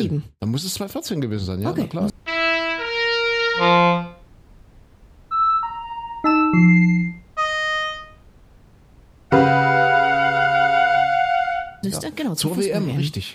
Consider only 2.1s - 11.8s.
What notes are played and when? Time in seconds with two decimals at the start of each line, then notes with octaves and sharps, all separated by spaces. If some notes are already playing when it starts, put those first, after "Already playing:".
2.27 E4
2.79 A#4
3.57 F3
5.31 E6
5.63 A#5
6.24 D#4 A5 E6 E7
6.53 F3 C7
7.38 D#5
9.32 C#3 G4 B4 F5 F#5